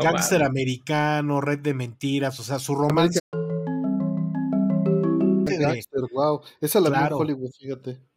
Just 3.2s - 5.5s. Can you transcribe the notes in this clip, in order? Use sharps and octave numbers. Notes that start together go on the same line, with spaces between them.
E3 A4
E3
C4
G3
E3
E3
C4
G3
E3
E3 G4
C4 E4
G3 F#4